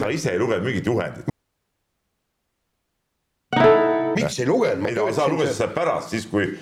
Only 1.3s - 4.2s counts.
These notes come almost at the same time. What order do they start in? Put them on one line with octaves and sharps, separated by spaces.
F#5 D#4 E4 A4